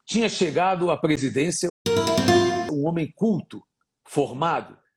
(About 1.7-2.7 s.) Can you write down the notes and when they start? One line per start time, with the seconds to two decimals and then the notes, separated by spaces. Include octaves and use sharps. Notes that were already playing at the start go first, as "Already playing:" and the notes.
1.86 A#4
1.96 E4
2.07 E4
2.17 C4
2.28 F4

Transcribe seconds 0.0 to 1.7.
tinha chegado à presidência